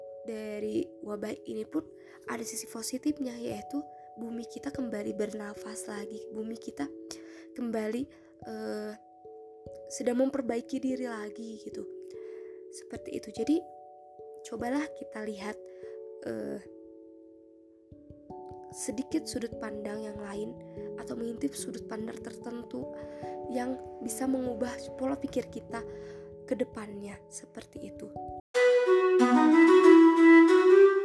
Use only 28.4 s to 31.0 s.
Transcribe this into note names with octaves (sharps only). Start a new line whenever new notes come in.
B4
F#4
B3
D#4
E4
F#4
E4
E4
F#4
G4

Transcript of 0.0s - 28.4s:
dari wabah ini pun ada sisi positifnya yaitu bumi kita kembali bernafas lagi. Bumi kita kembali uh, sedang memperbaiki diri lagi gitu. Seperti itu. Jadi cobalah kita lihat uh, sedikit sudut pandang yang lain atau mengintip sudut pandang tertentu yang bisa mengubah pola pikir kita ke depannya. Seperti itu.